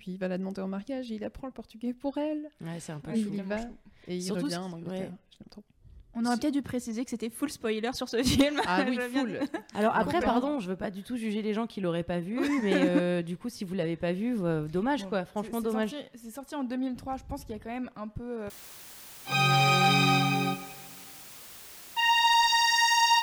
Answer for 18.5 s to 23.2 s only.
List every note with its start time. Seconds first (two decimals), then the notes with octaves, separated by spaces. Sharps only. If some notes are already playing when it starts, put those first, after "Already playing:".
19.29 C#3 F#3 G5 D#6
21.96 A#5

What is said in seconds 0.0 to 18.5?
Puis il va la demander en mariage, et il apprend le portugais pour elle, Ouais, c'est un peu Ouais, il y va, et il Surtout revient en Angleterre. ouais. Je l'aime trop. On aurait peut-être dû préciser que c'était full spoiler sur ce film. Ah oui, full. Alors après, pardon, je veux pas du tout juger les gens qui l'auraient pas vu, mais euh, du coup, si vous l'avez pas vu, euh, dommage quoi. Franchement, c'est dommage. sorti- C'est sorti en 2003, je pense qu'il y a quand même un peu euh,